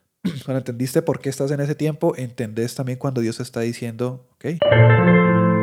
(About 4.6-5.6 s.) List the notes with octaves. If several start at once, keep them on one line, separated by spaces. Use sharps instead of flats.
D5
A#2 A4 C5
A4 C5
F3
A4 C5
A2